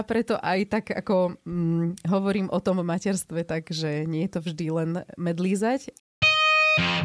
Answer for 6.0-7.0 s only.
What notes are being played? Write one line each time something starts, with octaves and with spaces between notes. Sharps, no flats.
D#5
F2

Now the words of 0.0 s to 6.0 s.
preto aj tak ako mm, hovorím o tom materstve, tak že nie je to vždy len medlízať